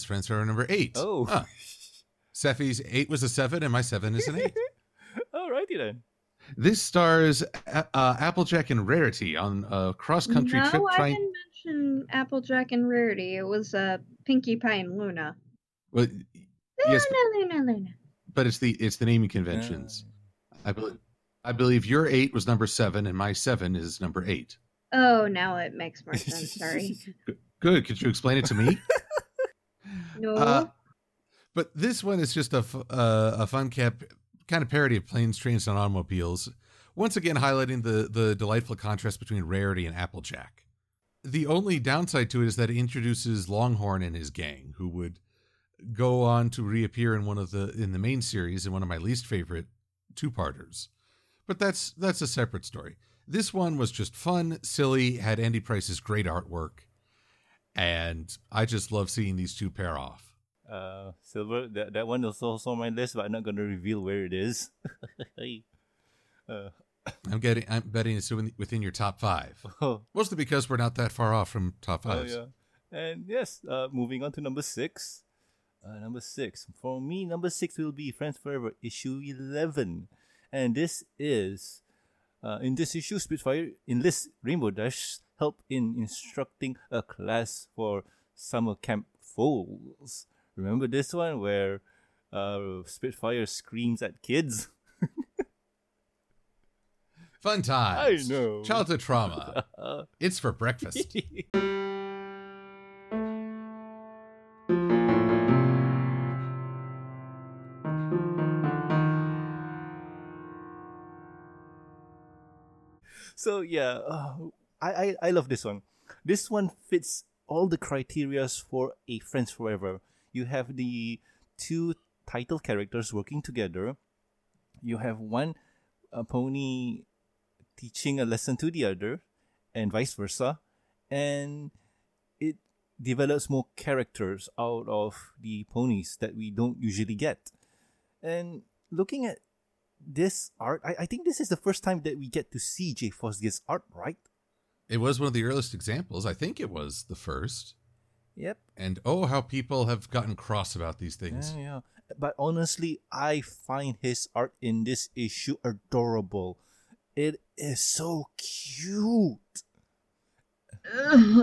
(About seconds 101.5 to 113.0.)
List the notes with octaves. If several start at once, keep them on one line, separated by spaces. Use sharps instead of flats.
G3
A3
F3
A#2
A2
A#2
C3
D#3
F3
D#3
D3
D#3